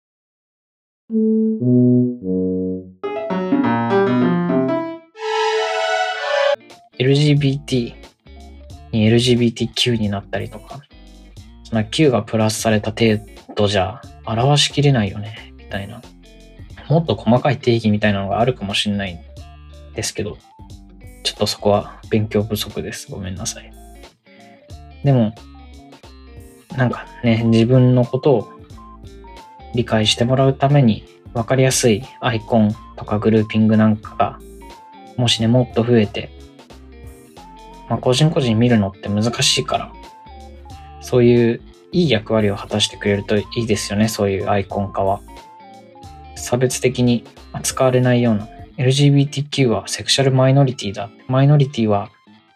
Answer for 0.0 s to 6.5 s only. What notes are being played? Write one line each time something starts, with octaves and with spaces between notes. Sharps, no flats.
A3
B2
F#2
G#4
E5
F#3
C#3
A#2
G3
B2
F3
C3
E4
A4 G#5 A#5 B5
E5 F#5 F#6
C#5 D5 G#5 B5 G6 A6